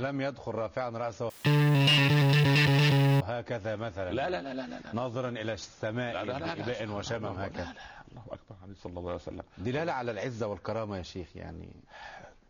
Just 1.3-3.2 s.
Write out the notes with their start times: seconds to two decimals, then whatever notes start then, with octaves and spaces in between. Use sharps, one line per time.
1.46 D3
1.74 C#3
1.87 D3
1.97 C#3
2.10 D3
2.21 C#3
2.33 D3
2.45 C#3
2.55 D3
2.67 C#3
2.79 D3
2.91 C#3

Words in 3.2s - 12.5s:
هكذا مثلا. لا لا لا لا لا لا. ناظرا إلى السماء لا لا لا لا بإباء وشمم لا هكذا لا الله أكبر. عليه صلى الله عليه وسلم. دلالة على العزة والكرامة يا شيخ يعني.